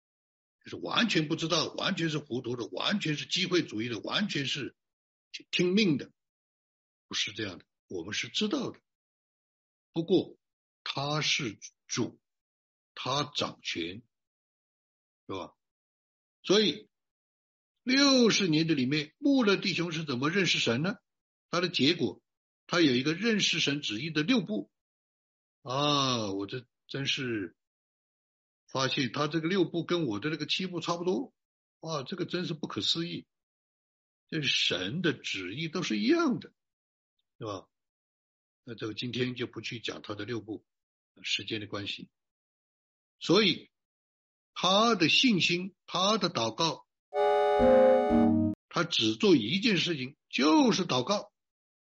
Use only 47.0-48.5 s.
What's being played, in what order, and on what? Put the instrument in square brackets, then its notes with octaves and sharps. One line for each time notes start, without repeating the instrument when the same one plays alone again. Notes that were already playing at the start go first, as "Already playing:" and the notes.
[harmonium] G#4 D5 F#5
[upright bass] A3 B3 [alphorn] C5
[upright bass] G2 A#3 [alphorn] D#4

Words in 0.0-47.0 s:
就是完全不知道，完全是糊涂的，完全是机会主义的，完全是听命的，不是这样的。我们是知道的，不过他是主，他掌权，是吧？所以。六十年的里面，穆勒弟兄是怎么认识神呢？他的结果，他有一个认识神旨意的六步啊！我这真是发现他这个六步跟我的那个七步差不多啊！这个真是不可思议，这神的旨意都是一样的，是吧？那这个今天就不去讲他的六步，时间的关系。所以他的信心，他的祷告。